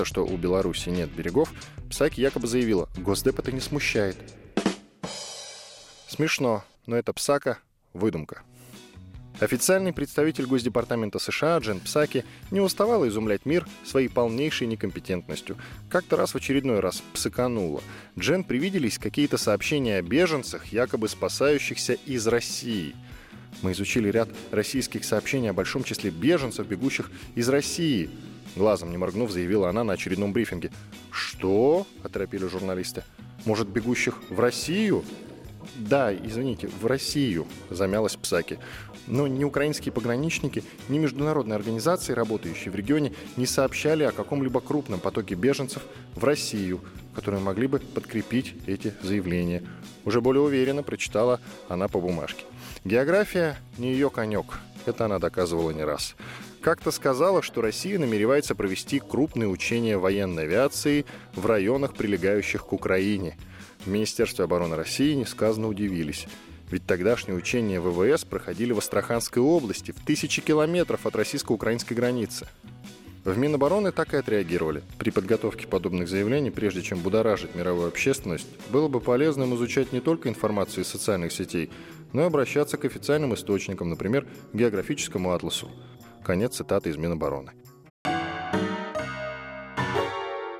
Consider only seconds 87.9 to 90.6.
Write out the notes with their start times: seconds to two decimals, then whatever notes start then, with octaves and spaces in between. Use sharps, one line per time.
88.05 G1 F2 E3 F#5
88.53 F#3 G3 A3 D#4
88.95 C2 D#5
89.77 C2 F#2 B2 B5 A6
89.94 F4 G4 A4 A#4 C#5